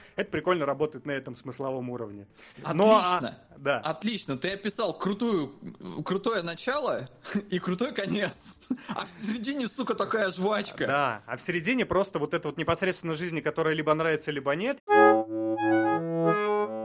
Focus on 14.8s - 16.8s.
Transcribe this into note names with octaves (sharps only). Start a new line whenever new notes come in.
A2 G#4 G#5
A2
A2 G#5
F#5
G#4 G#5
E3
G#3 G#4 G#5
A2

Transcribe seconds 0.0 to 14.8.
Это прикольно работает на этом смысловом уровне. Отлично. Но, а, да. Отлично. Ты описал крутую, крутое начало и крутой конец. А в середине, сука, такая жвачка. Да, а в середине просто вот это вот непосредственно жизни, которая либо нравится, либо нет.